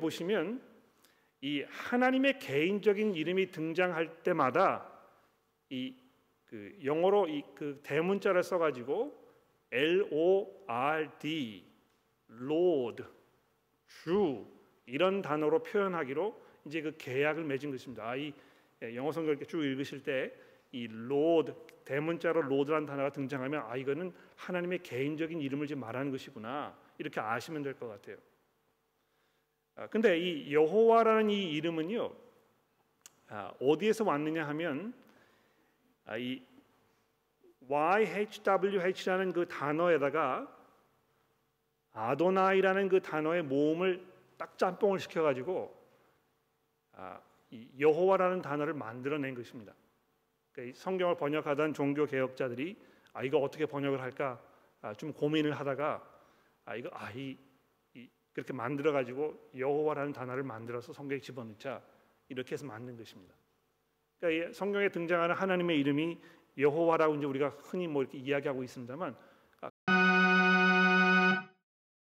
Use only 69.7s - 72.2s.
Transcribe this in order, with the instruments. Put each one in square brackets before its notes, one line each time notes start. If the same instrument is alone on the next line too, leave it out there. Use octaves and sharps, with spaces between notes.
[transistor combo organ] F#3 F#5 D#6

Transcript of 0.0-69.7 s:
보시면 이 하나님의 개인적인 이름이 등장할 때마다 이그 영어로 이그 대문자를 써가지고 L O R D, Lord, 주 이런 단어로 표현하기로 이제 그 계약을 맺은 것입니다. 아, 이 예, 영어 성경 이렇게 쭉 읽으실 때이 Lord 대문자로 Lord라는 단어가 등장하면 아 이거는 하나님의 개인적인 이름을 지금 말하는 것이구나 이렇게 아시면 될것 같아요. 아, 근데 이 여호와라는 이 이름은요 아, 어디에서 왔느냐 하면 아, 이 YHWH라는 그 단어에다가 아도나이라는 그 단어의 모음을 딱 짬뽕을 시켜가지고 아, 여호와라는 단어를 만들어낸 것입니다. 그러니까 성경을 번역하던 종교 개혁자들이 아 이거 어떻게 번역을 할까 아, 좀 고민을 하다가 아 이거 아이 그렇게 만들어 가지고 여호와라는 단어를 만들어서 성경에 집어넣자 이렇게 해서 만든 것입니다. 그러니까 성경에 등장하는 하나님의 이름이 여호와라고 이제 우리가 흔히 뭐 이렇게 이야기하고 있습니다만 아,